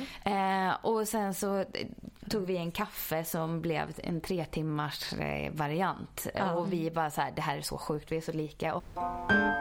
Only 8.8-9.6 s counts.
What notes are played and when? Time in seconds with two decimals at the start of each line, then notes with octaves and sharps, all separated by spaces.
8.96 F3 B3
9.29 D3 G#3 D4 A4 G6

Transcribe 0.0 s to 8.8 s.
Eh, och sen så tog vi en kaffe som blev en tre timmars eh, variant. Ja. Och vi bara så här, det här är så sjukt, vi är så lika och